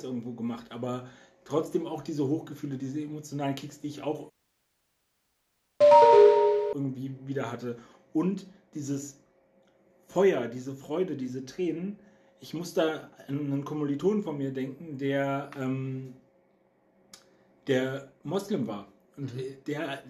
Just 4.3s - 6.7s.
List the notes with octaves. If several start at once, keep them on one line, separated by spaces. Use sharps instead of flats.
D5
A#5
A#4
G#4